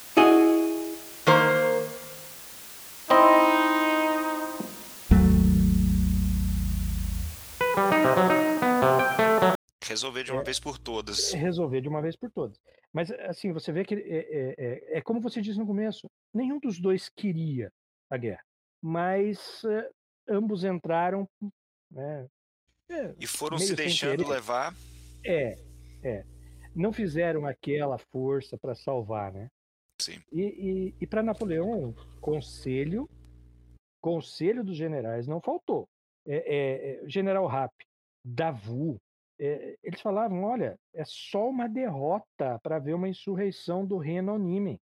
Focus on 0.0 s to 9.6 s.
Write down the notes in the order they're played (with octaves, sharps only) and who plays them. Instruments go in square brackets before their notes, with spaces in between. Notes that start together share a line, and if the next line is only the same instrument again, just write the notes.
[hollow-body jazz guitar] E4 F#4 G#4 D#5
[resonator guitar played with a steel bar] D#3 A#3 C5
[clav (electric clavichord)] C4 E4 D#5 [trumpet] D#4
[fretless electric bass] G#1 D#2 F#3 A3
[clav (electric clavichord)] B4
G3
D#4
C3
F#3
D#4
B3
C3
G5
A3
F#3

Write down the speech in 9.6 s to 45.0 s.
Resolver de uma é, vez por todas. Resolver de uma vez por todas. Mas, assim, você vê que é, é, é, é como você disse no começo, nenhum dos dois queria a guerra. Mas é, ambos entraram. Né, é, e foram se deixando levar. É, é. Não fizeram aquela força para salvar, né? Sim. E, e, e para Napoleão, conselho, conselho dos generais não faltou. É, é, é General Rapp, Davu, é, eles falavam, olha, é só uma derrota para ver uma insurreição do Reino Nimen,